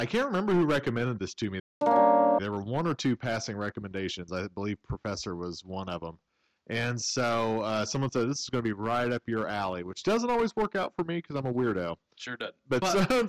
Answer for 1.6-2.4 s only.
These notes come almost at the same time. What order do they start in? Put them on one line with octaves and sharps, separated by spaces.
D4 A#3 C#4 G3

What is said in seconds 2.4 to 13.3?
there were one or two passing recommendations i believe professor was one of them and so uh, someone said this is going to be right up your alley which doesn't always work out for me because i'm a weirdo Sure does. but, But- someone